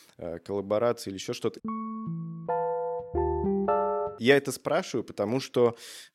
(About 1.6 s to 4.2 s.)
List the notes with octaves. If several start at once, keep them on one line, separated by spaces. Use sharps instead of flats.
A3 C#6
E3
B4 F5 A5
D#2 F4 G4 A5
G3 G4
G#4 D5 F5 A5 E6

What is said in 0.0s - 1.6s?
э, коллаборации или еще что-то.